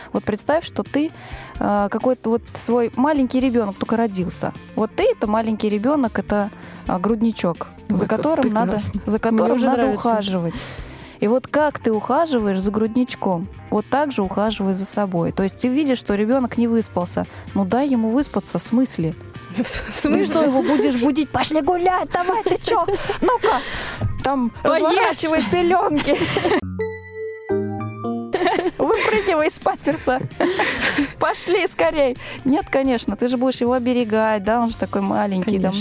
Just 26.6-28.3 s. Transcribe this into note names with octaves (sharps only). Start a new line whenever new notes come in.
F#2
A4 B6
G#2 D#4 G4 G5
A2 D6
A#3 F4